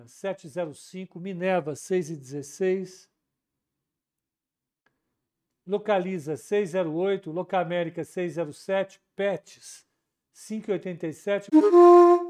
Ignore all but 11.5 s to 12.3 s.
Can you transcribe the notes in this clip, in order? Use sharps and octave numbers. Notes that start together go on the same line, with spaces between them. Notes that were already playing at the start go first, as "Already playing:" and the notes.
D#4
G#4
F4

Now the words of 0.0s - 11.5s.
7,05, Minerva 6,16, Localiza 6,08, Locamérica 6,07, Pets 5,87,